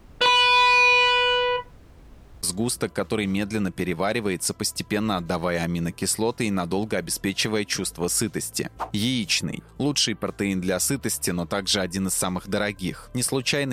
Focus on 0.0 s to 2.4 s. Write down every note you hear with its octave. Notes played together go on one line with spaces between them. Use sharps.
B4 B5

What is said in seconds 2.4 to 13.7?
сгусток, который медленно переваривается, постепенно отдавая аминокислоты и надолго обеспечивая чувство сытости. Яичный. Лучший протеин для сытости, но также один из самых дорогих. Не случайно